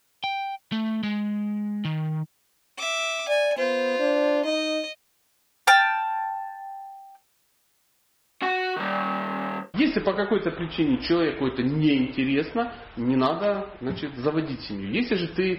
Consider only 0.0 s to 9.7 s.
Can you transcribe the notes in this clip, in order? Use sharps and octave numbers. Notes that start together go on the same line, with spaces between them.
G5
A3
G#3
D#3
E5 D6
D5 G#5
B3 F4 C5
D4
D#4 D#5
G5 A5 F6
F#4 F#5
D#3 G3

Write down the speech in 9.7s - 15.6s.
если по какой-то причине человеку это неинтересно, не надо значит, заводить семью. Если же ты